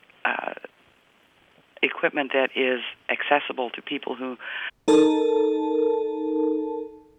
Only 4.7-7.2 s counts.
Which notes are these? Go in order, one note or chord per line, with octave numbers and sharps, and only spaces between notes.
D#4 A4 A#4 A5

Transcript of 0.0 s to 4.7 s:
uh, equipment that is accessible to people who